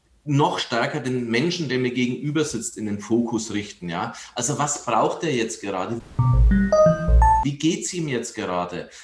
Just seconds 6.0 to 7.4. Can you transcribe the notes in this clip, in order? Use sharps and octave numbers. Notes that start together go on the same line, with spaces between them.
B2
A1
G3
D#5
E3
A#1
A5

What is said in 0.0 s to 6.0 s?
noch stärker den Menschen, der mir gegenüber sitzt, in den Fokus richten. Ja, also was braucht er jetzt gerade?